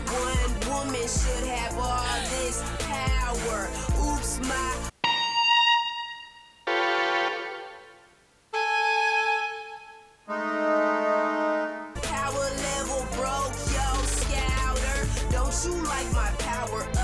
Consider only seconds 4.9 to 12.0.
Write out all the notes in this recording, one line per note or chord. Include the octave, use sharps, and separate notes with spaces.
A#5
F4 G4 A4 B4 C#5
A4 G#5
G#3 A3 D#4